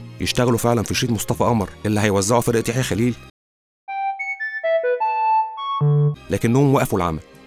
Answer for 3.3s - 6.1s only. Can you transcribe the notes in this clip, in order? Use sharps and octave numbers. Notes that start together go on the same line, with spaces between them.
G5
C#7
A6
E5
B4
A5
C#6
D3